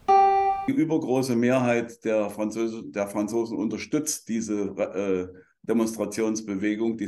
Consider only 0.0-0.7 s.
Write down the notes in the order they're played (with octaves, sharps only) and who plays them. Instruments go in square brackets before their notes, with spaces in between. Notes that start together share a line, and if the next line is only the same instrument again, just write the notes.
[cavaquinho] G4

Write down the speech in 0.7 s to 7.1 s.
übergroße Mehrheit der Franzosen, der Franzosen unterstützt diese äh, Demonstrationsbewegung. Die